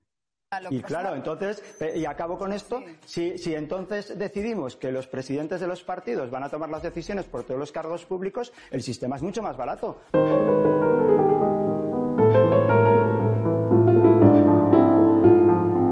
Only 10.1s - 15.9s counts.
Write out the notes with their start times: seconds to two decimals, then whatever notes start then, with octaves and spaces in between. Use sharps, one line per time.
10.14 D#3 C5
10.31 C#5
10.39 G#3
10.48 B4
10.65 D#3 B4
10.81 A#4
10.90 B3
10.99 A4
11.08 G#4
11.16 D#3 G4
11.28 G#4
11.41 G#3
11.67 D#3
11.92 B3
12.18 A2 A4
12.34 C5
12.43 E3
12.52 C#5
12.69 A2 A#4
12.85 A#4
12.94 A3
13.02 A#4
13.20 A2 A4
13.45 E3
13.71 A2 F4
13.87 F4
13.96 A3
14.04 E4
14.22 G#2 D4
14.47 F3
14.72 C4 E4
14.98 A3
15.24 G#2 F4
15.49 F3
15.75 C4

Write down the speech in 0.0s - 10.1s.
Y claro, entonces, y acabo con esto, si, si entonces decidimos que los presidentes de los partidos van a tomar las decisiones por todos los cargos públicos, el sistema es mucho más barato.